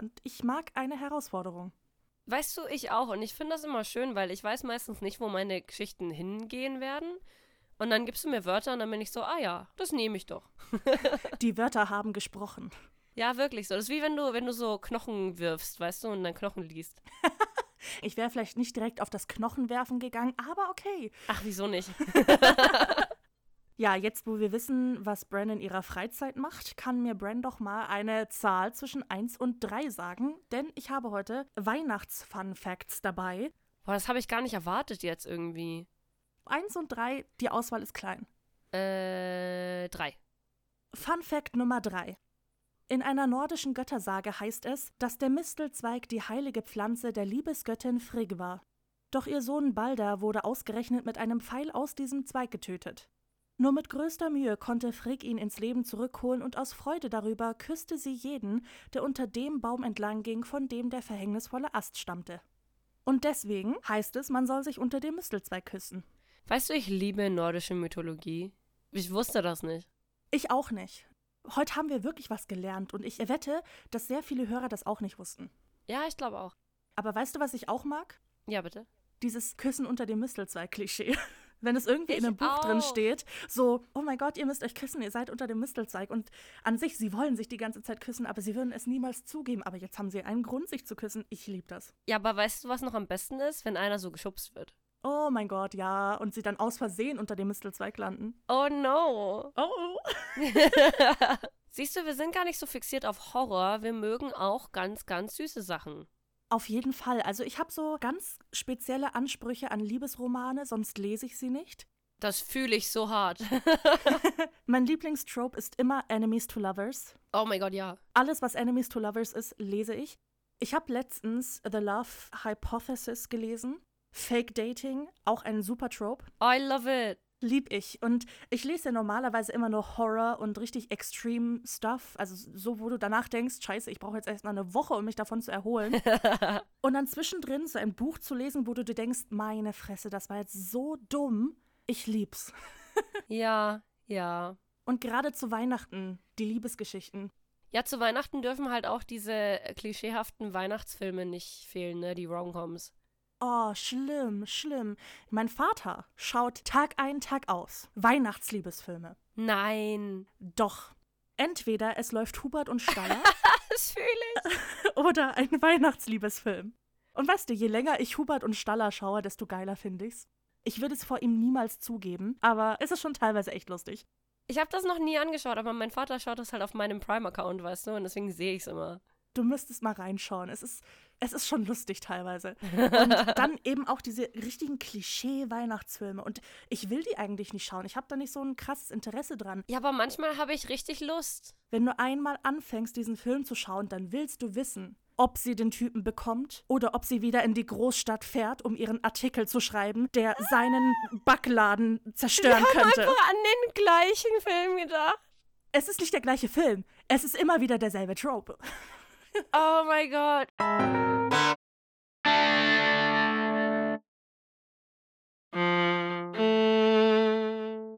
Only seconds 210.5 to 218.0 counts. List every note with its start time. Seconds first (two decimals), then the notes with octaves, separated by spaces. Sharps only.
210.60 G#3 E5 A5 B5
210.79 E1 A2 F#3 C4 G5
210.95 A#4
211.31 D3 A3 B3 A#4 B5
212.26 A3 D4
215.55 F3
216.36 A3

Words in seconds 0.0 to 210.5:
Und ich mag eine Herausforderung. Weißt du, ich auch. Und ich finde das immer schön, weil ich weiß meistens nicht, wo meine Geschichten hingehen werden. Und dann gibst du mir Wörter und dann bin ich so, ah ja, das nehme ich doch. Die Wörter haben gesprochen. Ja, wirklich so. Das ist wie wenn du, wenn du so Knochen wirfst, weißt du, und dann Knochen liest. Ich wäre vielleicht nicht direkt auf das Knochenwerfen gegangen, aber okay. Ach, wieso nicht? Ja, jetzt wo wir wissen, was Bran in ihrer Freizeit macht, kann mir Bran doch mal eine Zahl zwischen 1 und 3 sagen, denn ich habe heute Weihnachts-Fun-Facts dabei. Boah, das habe ich gar nicht erwartet jetzt irgendwie. 1 und 3, die Auswahl ist klein. Äh, drei. Fun Fact Nummer 3. In einer nordischen Göttersage heißt es, dass der Mistelzweig die heilige Pflanze der Liebesgöttin Frigg war. Doch ihr Sohn Balder wurde ausgerechnet mit einem Pfeil aus diesem Zweig getötet. Nur mit größter Mühe konnte Frigg ihn ins Leben zurückholen und aus Freude darüber küsste sie jeden, der unter dem Baum entlang ging, von dem der verhängnisvolle Ast stammte. Und deswegen heißt es, man soll sich unter dem Mistelzweig küssen. Weißt du, ich liebe nordische Mythologie. Ich wusste das nicht. Ich auch nicht. Heute haben wir wirklich was gelernt und ich wette, dass sehr viele Hörer das auch nicht wussten. Ja, ich glaube auch. Aber weißt du, was ich auch mag? Ja, bitte. Dieses Küssen unter dem Mistelzweig-Klischee. Wenn es irgendwie in Ich einem Buch auch. drin steht, so, oh mein Gott, ihr müsst euch küssen, ihr seid unter dem Mistelzweig. Und an sich, sie wollen sich die ganze Zeit küssen, aber sie würden es niemals zugeben. Aber jetzt haben sie einen Grund, sich zu küssen. Ich liebe das. Ja, aber weißt du, was noch am besten ist? Wenn einer so geschubst wird. Oh mein Gott, ja. Und sie dann aus Versehen unter dem Mistelzweig landen. Oh no. Oh. Siehst du, wir sind gar nicht so fixiert auf Horror. Wir mögen auch ganz, ganz süße Sachen. Auf jeden Fall. Also ich habe so ganz spezielle Ansprüche an Liebesromane, sonst lese ich sie nicht. Das fühle ich so hart. Mein Lieblingstrope ist immer Enemies to Lovers. oh mein Gott, ja. Alles, was Enemies to Lovers ist, lese ich. Ich habe letztens The Love Hypothesis gelesen. Fake Dating, auch ein super Trope. I love it. Lieb ich. Und ich lese ja normalerweise immer nur Horror und richtig extreme Stuff. Also so, wo du danach denkst, scheiße, ich brauche jetzt erstmal eine Woche, um mich davon zu erholen. und dann zwischendrin so ein Buch zu lesen, wo du dir denkst, meine Fresse, das war jetzt so dumm. Ich lieb's. Ja, ja. Und gerade zu Weihnachten, die Liebesgeschichten. Ja, zu Weihnachten dürfen halt auch diese klischeehaften Weihnachtsfilme nicht fehlen, ne? Die Romcoms. Oh, schlimm, schlimm. Mein Vater schaut Tag ein, Tag aus. Weihnachtsliebesfilme. Nein. Doch. Entweder es läuft Hubert und Staller Das fühle ich. oder ein Weihnachtsliebesfilm. Und weißt du, je länger ich Hubert und Staller schaue, desto geiler finde ich's. Ich würde es vor ihm niemals zugeben, aber es ist schon teilweise echt lustig. Ich habe das noch nie angeschaut, aber mein Vater schaut das halt auf meinem Prime-Account, weißt du? Und deswegen sehe ich es immer. Du müsstest mal reinschauen. Es ist, es ist schon lustig teilweise. Und dann eben auch diese richtigen Klischee-Weihnachtsfilme. Und ich will die eigentlich nicht schauen. Ich habe da nicht so ein krasses Interesse dran. Ja, aber manchmal habe ich richtig Lust. Wenn du einmal anfängst, diesen Film zu schauen, dann willst du wissen, ob sie den Typen bekommt oder ob sie wieder in die Großstadt fährt, um ihren Artikel zu schreiben, der seinen Backladen zerstören Ich habe könnte. einfach an den gleichen Film gedacht. Es ist nicht der gleiche Film. Es ist immer wieder derselbe Trope. Oh mein Gott.